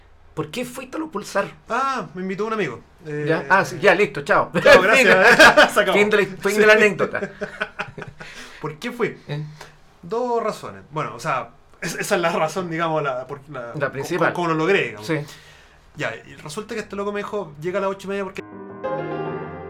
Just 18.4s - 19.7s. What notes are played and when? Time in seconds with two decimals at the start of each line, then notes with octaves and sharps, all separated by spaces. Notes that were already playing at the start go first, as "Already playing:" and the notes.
Already playing: G#2
18.52 G3
18.70 G#2
18.84 D#3 G#4 C5
18.98 F4
19.07 D#3 G4
19.25 F2 G4
19.43 F2